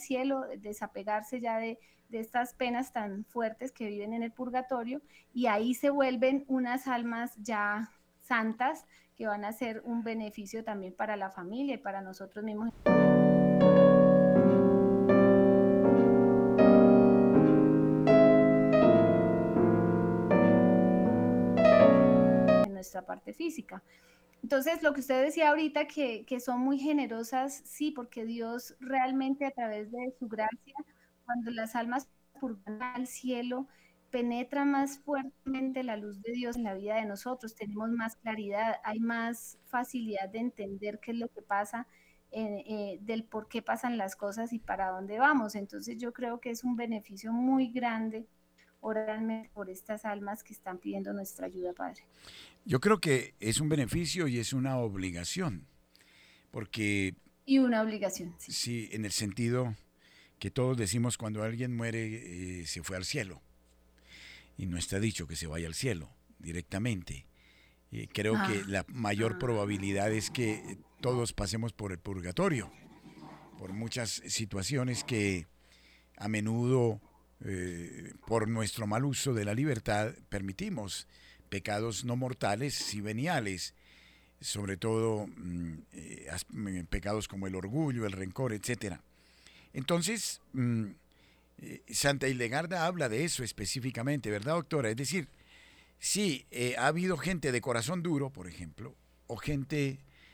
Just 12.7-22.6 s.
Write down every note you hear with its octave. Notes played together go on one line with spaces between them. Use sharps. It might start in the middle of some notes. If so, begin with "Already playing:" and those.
D3 F#3 B3 D5
D3 F#3 B3 C#5
C#5
A#2 G3 C4
A#2 G3 C4 D5
B2 G3 A#3 C#4
B2 G3 A#3 C#4 D#5
D#3 G#3 C4
D#3 G#3 C4 E5
D#5
A2 F3 A#3 E5
A2 F3 A#3
A2 F#3 B3 D5
A2 F#3 B3
E5
D#5
D5
B2 F#3 A3 C#4 C#5
D#5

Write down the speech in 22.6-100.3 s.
en nuestra parte física. Entonces, lo que usted decía ahorita, que, que son muy generosas, sí, porque Dios realmente a través de su gracia, cuando las almas purgan al cielo, penetra más fuertemente la luz de Dios en la vida de nosotros, tenemos más claridad, hay más facilidad de entender qué es lo que pasa, eh, del por qué pasan las cosas y para dónde vamos. Entonces yo creo que es un beneficio muy grande oralmente por estas almas que están pidiendo nuestra ayuda, Padre. Yo creo que es un beneficio y es una obligación, porque... Y una obligación. Sí, en el sentido que todos decimos cuando alguien muere eh, se fue al cielo y no está dicho que se vaya al cielo directamente. Eh, creo que ah. la mayor ah. probabilidad es que todos pasemos por el purgatorio, por muchas situaciones que a menudo, eh, por nuestro mal uso de la libertad, permitimos pecados no mortales y veniales, sobre todo mm, eh, pecados como el orgullo, el rencor, etc. Entonces, mm, eh, Santa Hildegarda habla de eso específicamente, ¿verdad, doctora? Es decir, sí, ha habido gente de corazón duro, por ejemplo, o gente